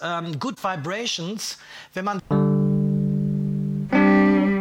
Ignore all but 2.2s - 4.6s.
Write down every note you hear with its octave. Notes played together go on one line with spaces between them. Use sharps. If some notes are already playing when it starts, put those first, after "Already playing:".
D3 G3
G3 C4 D4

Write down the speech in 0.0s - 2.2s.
ähm, Good Vibrations. Wenn man